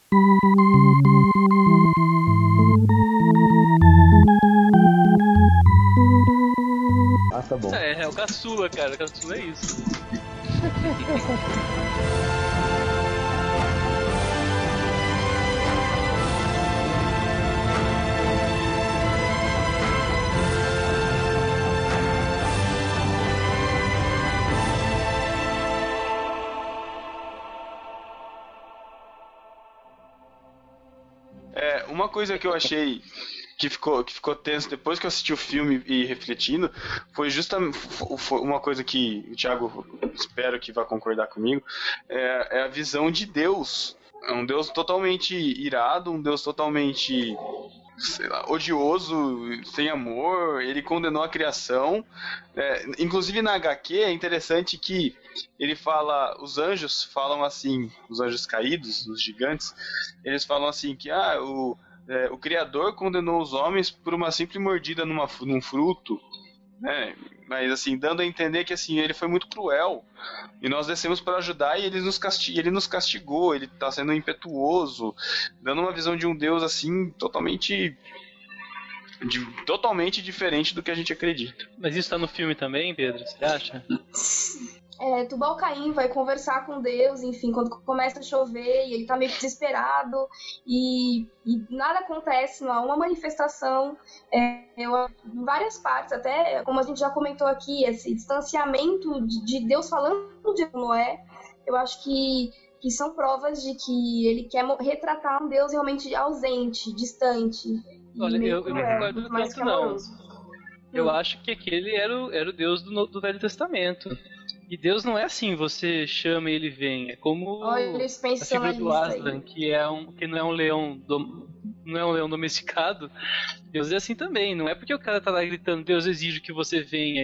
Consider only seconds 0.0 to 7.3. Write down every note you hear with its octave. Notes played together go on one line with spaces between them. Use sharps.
G3 B5
G3
C6
C#3
G3 C6
G3
C6
E3
E3
G#2
A3
A3 A#5
E3
A#5
E3
F2 A5
G#3
G#5
G#3
F3 G5
G#3
G#5
F2
G2 B5
B3
B3
B3
G2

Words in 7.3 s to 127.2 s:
Ah, tá bom. É, é o caçula, cara. O caçula é isso. É, uma coisa que eu achei que ficou, que ficou tenso depois que eu assisti o filme e refletindo foi justamente uma coisa que o Thiago espero que vá concordar comigo é, é a visão de Deus é um Deus totalmente irado um Deus totalmente sei lá, odioso, sem amor, ele condenou a criação. É, inclusive na HQ é interessante que ele fala, os anjos falam assim, os anjos caídos, os gigantes, eles falam assim que ah, o, é, o Criador condenou os homens por uma simples mordida numa, num fruto, né? Mas assim, dando a entender que assim, ele foi muito cruel. E nós descemos para ajudar e ele nos, castig ele nos castigou, ele está sendo impetuoso, dando uma visão de um Deus assim totalmente de, totalmente diferente do que a gente acredita. Mas isso tá no filme também, Pedro? Você acha? É, Tubal Caim vai conversar com Deus, enfim, quando começa a chover e ele tá meio desesperado e, e nada acontece, não há uma manifestação. É, eu, em várias partes, até como a gente já comentou aqui, esse distanciamento de, de Deus falando de Noé, eu acho que, que são provas de que ele quer retratar um Deus realmente ausente, distante. Olha, eu- eu não concordo tanto, não. Eu acho que aquele era o, era o Deus do, do Velho Testamento. E Deus não é assim, você chama e ele vem. É como Olha, a figura do. Aslan, que, é um, que não é um leão dom- não é um leão domesticado. Deus é assim também. Não é porque o cara tá lá gritando, Deus exige que você venha,